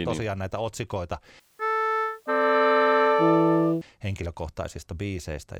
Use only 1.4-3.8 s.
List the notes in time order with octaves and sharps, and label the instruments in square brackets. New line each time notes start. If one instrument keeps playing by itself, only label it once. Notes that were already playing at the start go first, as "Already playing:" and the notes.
[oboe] A4
[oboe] C4 [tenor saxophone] A4 [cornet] D5
[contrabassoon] E3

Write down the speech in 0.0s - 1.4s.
niin, tosiaan niin. näitä otsikoita